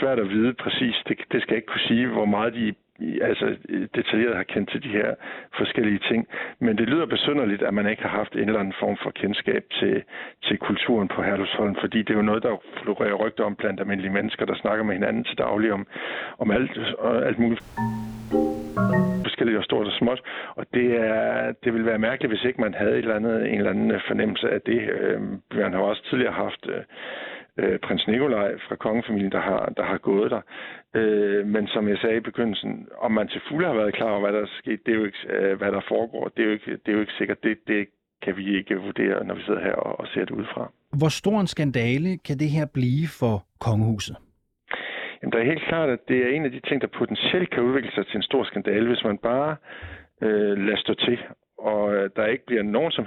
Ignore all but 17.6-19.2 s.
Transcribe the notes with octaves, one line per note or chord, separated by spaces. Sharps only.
A#2 A3 A#5 A6
A#3 D#4 G4 G#4 C5 G5
A#2 G3 D#5 C#6 E6 F6
D3 F#3 F#4 D#5 A5 A#6